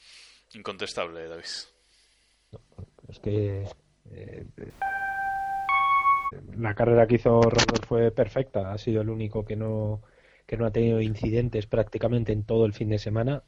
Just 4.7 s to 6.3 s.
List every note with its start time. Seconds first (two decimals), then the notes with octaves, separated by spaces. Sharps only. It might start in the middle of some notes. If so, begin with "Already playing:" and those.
4.82 G5
5.69 C#6